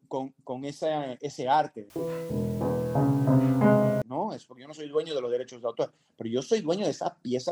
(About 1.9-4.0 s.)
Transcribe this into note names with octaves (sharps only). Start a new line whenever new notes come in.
E3
E1
E2
C#3
C3
G#3